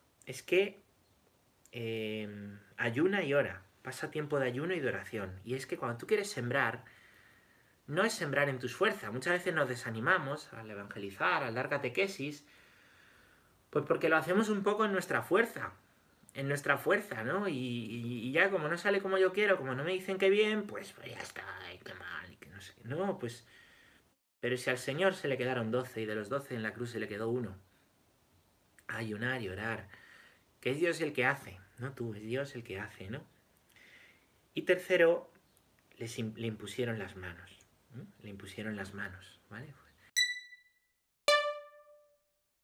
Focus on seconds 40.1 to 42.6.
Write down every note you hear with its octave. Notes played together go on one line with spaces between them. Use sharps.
B6
D5